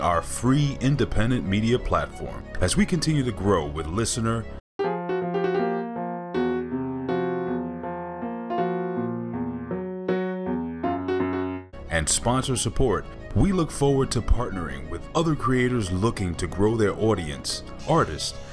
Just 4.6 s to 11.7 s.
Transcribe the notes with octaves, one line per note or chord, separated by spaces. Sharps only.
G4
F3 G#4
F#4
F3
G4
F#4
A#3 G4
F3
E2 F#4
C3
F3 F#4
E2
F3
A#3
F4
F3 F#4
A#2
E2
F#3
F#3 F#4
E2
F#2 F4
F#4
F#2
F#4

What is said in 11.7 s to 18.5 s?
and sponsor support, we look forward to partnering with other creators looking to grow their audience, artists,